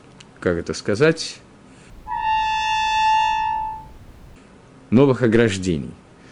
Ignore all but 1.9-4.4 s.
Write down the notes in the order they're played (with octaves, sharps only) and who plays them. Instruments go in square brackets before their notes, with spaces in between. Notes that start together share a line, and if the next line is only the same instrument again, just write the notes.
[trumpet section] A5 A#5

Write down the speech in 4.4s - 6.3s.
новых ограждений.